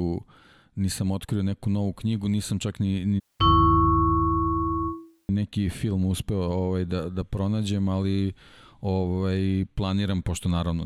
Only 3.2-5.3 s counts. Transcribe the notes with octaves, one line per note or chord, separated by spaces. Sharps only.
G1 D#2 E4 C#6